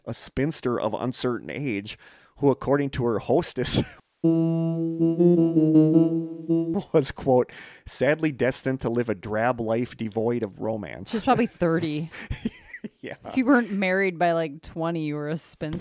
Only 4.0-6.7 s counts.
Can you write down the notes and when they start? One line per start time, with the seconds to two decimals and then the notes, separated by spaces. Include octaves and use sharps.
4.24 E3
5.00 E3
5.18 F3
5.37 E3
5.56 D#3
5.74 D#3
5.93 E3
6.49 E3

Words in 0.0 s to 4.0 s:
a spinster of uncertain age, who, according to her hostess,